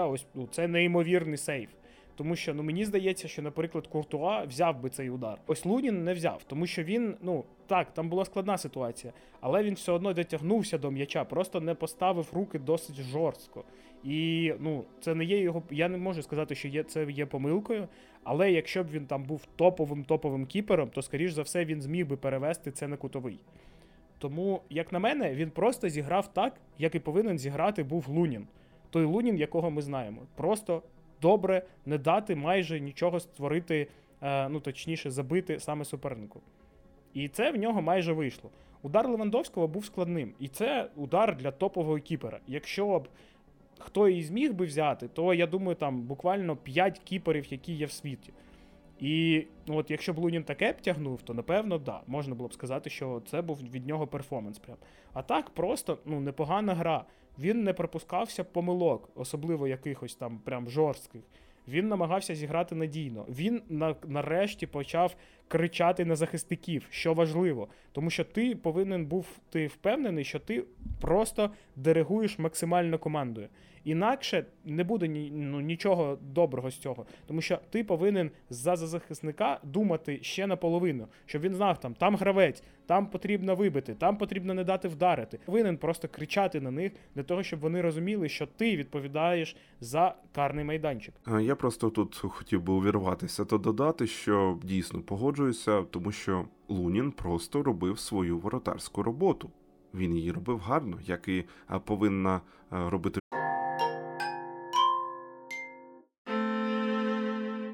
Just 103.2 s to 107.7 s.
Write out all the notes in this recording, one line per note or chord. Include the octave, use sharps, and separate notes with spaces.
C3 D#3 F4
A#4 A#5
G#5 G6
B5 C6
C7
A3 C4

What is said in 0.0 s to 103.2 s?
ось ну, це неймовірний сейв. Тому що ну мені здається, що, наприклад, Куртуа взяв би цей удар. Ось Лунін не взяв, тому що він, ну так, там була складна ситуація, але він все одно дотягнувся до м'яча, просто не поставив руки досить жорстко. І ну, це не є його. Я не можу сказати, що є це є помилкою. Але якщо б він там був топовим топовим кіпером, то скоріш за все він зміг би перевести це на кутовий. Тому, як на мене, він просто зіграв так, як і повинен зіграти був Лунін. Той Лунін, якого ми знаємо. Просто добре не дати майже нічого створити, е, ну точніше, забити саме супернику. І це в нього майже вийшло. Удар Левандовського був складним. І це удар для топового кіпера. Якщо б хто і зміг би взяти, то я думаю, там буквально 5 кіперів, які є в світі. І ну, от якщо б Лунін таке б тягнув, то напевно, да, можна було б сказати, що це був від нього перформанс. Прям. А так просто ну, непогана гра. Він не пропускався помилок, особливо якихось там прям жорстких. Він намагався зіграти надійно. Він на, нарешті почав кричати на захисників, що важливо, тому що ти повинен був ти впевнений, що ти просто диригуєш максимально командою. Інакше не буде ні, ну, нічого доброго з цього, тому що ти повинен за захисника думати ще наполовину, щоб він знав, там там гравець, там потрібно вибити, там потрібно не дати вдарити. Повинен просто кричати на них для того, щоб вони розуміли, що ти відповідаєш за карний майданчик. Я просто тут хотів би увірватися та додати, що дійсно погоджуюся, тому що Лунін просто робив свою воротарську роботу. Він її робив гарно, як і повинна робити